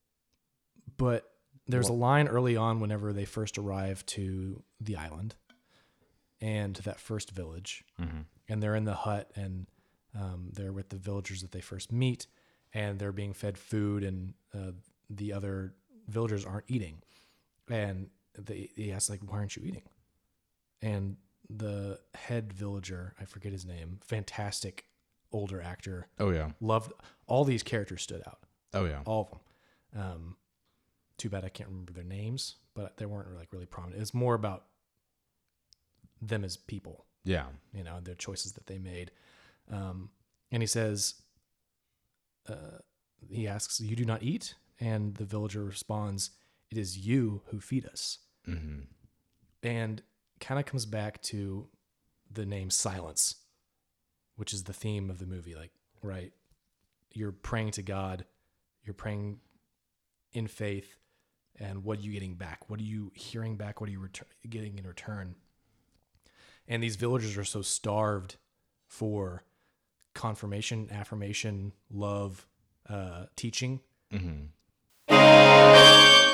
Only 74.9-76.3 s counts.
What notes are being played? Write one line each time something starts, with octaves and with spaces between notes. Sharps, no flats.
C#3 G#3 C4 D#4 F5
C#5 D6 G6